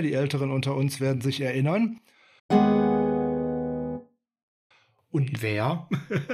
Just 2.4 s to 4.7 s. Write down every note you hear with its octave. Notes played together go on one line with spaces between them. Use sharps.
D#2 G#3 B3 G#4 F#5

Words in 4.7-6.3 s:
Und wer?